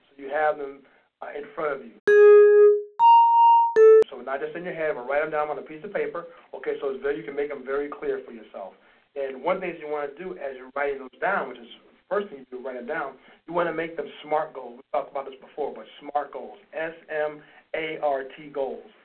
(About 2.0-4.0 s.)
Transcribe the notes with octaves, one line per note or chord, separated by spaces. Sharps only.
G#4
A#5
A4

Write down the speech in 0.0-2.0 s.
So you have them uh, in front of you.